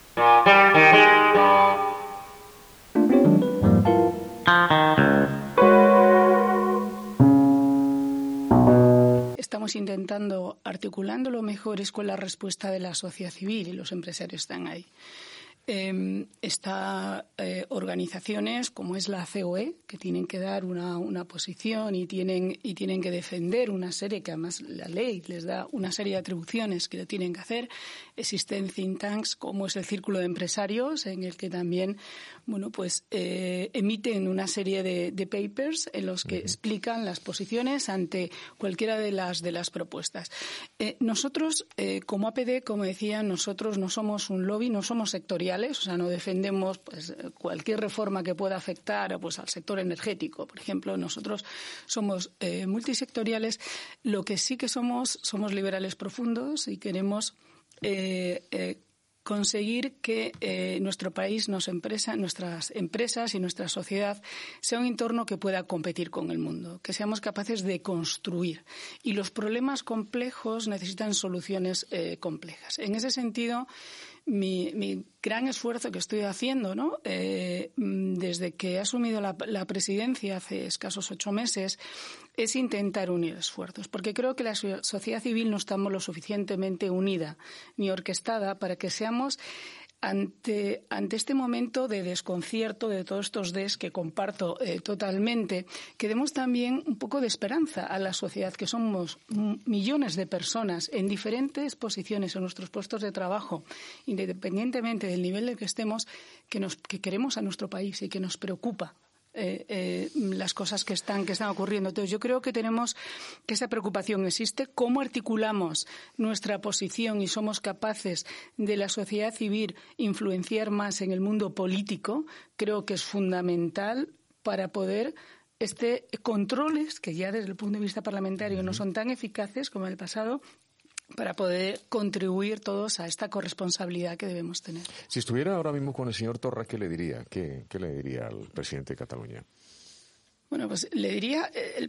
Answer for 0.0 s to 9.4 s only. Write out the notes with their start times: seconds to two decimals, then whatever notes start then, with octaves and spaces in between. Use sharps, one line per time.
0.17 A#2
0.46 G3
0.74 D#3
0.92 G#3
1.35 G2
2.95 A3 A#3 D4 F4
3.09 B3 C4 D4 F4 G4 C#5
3.25 D#3 F#3 G#3 D4
3.42 B4
3.62 F2 G#2 F3 G3 A#3
3.85 E4 F4 A#4 B4 F5 A5
4.48 F3
4.70 D#3
4.98 C#2
5.58 G#3 F#4 A#4 B4 C#5 C6 C#6
7.20 C#3
8.51 B1
8.67 B2